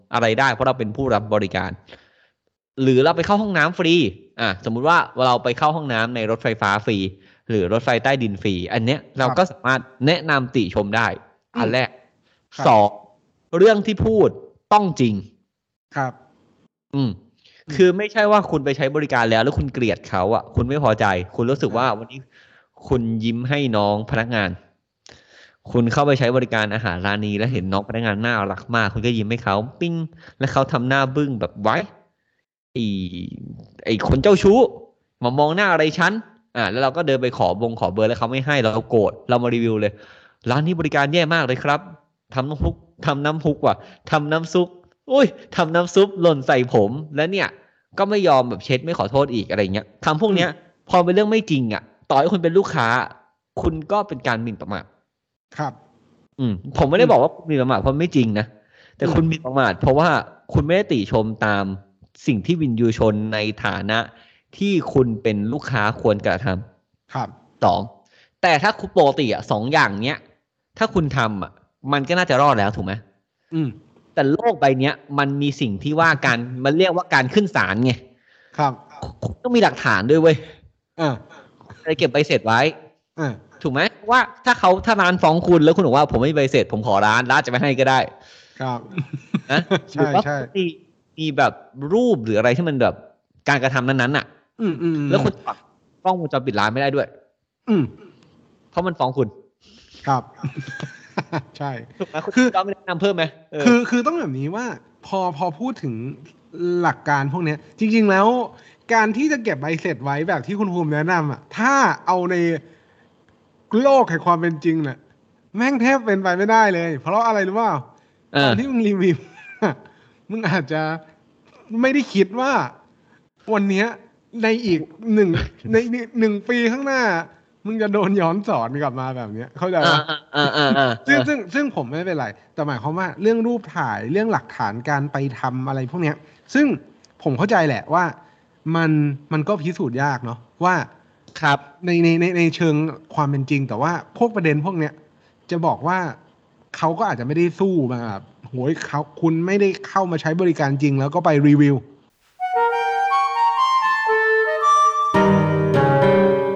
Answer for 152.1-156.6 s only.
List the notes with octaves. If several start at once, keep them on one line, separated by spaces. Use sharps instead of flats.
F#5
A#4
G5
C#6
A#5
C6
A5
A4
D#5
D6
G2 D#3 A#4 D#5
C#3 C#4
G3 G5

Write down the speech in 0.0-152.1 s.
อะไรได้ เพราะเราเป็นผู้รับบริการหรือเราไปเข้าห้องน้ำฟรีอะสมมุติว่าเราไปเข้าห้องน้ำในรถไฟฟ้าฟรีหรือรถไฟใต้ดินฟรี อันเนี้ยเราก็สามารถแนะนำติชมได้อันแรกครับสองเรื่องที่พูดต้องจริงครับอืมคือไม่ใช่ว่าคุณไปใช้บริการแล้ว แล้วคุณเกลียดเขาอะคุณไม่พอใจคุณรู้สึกว่าวันนี้คุณยิ้มให้น้องพนักงานคุณเข้าไปใช้บริการอาหารร้านนี้ แล้วเห็นน้องพนักงานน่ารักมาก คุณก็ยิ้มให้เขาปิ้งแล้วเขาทำหน้าบึ้งแบบไว้ไอ้ไอ้คนเจ้าชู้มามองหน้าอะไรฉันอ่าแล้วเราก็เดินไปขอบงขอเบอร์แล้วเขาไม่ให้เราโกรธเรามารีวิวเลยร้านนี้บริการแย่มากเลยครับทำน้ำพุกทำน้ำพุกว่ะทำน้ำซุปอุ้ยทำน้ำซุปหล่นใส่ผม แล้วเนี่ยก็ไม่ยอมแบบเช็ดไม่ขอโทษอีกอะไรเงี้ยคำพวกเนี้ยพอเป็นเรื่องไม่จริงอะ ต่อให้คุณเป็นลูกค้าคุณก็เป็นการหมิ่นประมาทครับอืม ผมไม่ได้บอกว่าคุณหมีประมาทเพราะไม่จริงนะแต่อืมคุณหมีประมาทเพราะว่าคุณไม่ได้ติชมตามสิ่งที่วินยูชนในฐานะที่คุณเป็นลูกค้าควรกระทำครับสองแต่ถ้าคุณปกติอะสองอย่างเนี้ยถ้าคุณทำอะมันก็น่าจะรอดแล้วถูกไหมอืมแต่โลกใบเนี้ยมันมีสิ่งที่ว่าการมันเรียกว่าการขึ้นศาลไงครับคุณต้องมีหลักฐานด้วยเว้ยอ่าอะไรเก็บใบเสร็จไว้อ่าถูกไหมว่าถ้าเขาถ้าร้านฟ้องคุณแล้วคุณบอกว่าผมไม่มีใบเสร็จผมขอร้านร้านจะไม่ให้ก็ได้ครับนะหใช่รือว่าใช่มีมีแบบรูปหรืออะไรที่มันแบบการกระทำนั้นๆน่ะอืมอืมแล้วคุณปักกล้องวงจรปิดร้านไม่ได้ด้วยอืมเพราะมันฟ้องคุณครับใช่ถูกไหมคุณคือก็ไม่ได้แนะนำเพิ่มไหมเออคือคือต้องแบบนี้ว่าพอพอพูดถึงหลักการพวกเนี้ยจริง ๆ แล้วการที่จะเก็บใบเสร็จไว้แบบที่คุณภูมิแนะนำอะ ถ้าเอาในโลกแห่งความเป็นจริงเนี่ยแม่งแทบเป็นไปไม่ได้เลย เพราะอะไรรู้เปล่าเอตออนที่มึงรีวิวมึงอาจจะไม่ได้คิดว่าวันเนี้ยในอีกหนึ่งในหนึ่งปีข้างหน้ามึงจะโดนย้อนสอนกลับมาแบบเนี้ย เข้าใจอ่าปะอ่าอ่าอ่าซึ่งซึ่งซึ่งผมไม่เป็นไร แต่หมายความว่าเรื่องรูปถ่ายเรื่องหลักฐานการไปทำอะไรพวกเนี้ยซึ่งผมเข้าใจแหละว่ามันมันก็พิสูจน์ยากเนาะว่าครับในในในในเชิงความเป็นจริง แต่ว่าพวกประเด็นพวกเนี้ยจะบอกว่าเขาก็อาจจะไม่ได้สู้มาแบบโหยเขาคุณไม่ได้เข้ามาใช้บริการจริง แล้วก็ไปรีวิว